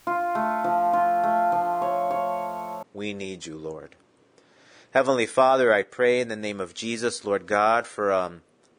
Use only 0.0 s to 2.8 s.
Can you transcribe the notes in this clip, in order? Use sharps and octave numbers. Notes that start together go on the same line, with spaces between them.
F4
A3
F3
F4
A3
F3
C#5
C#5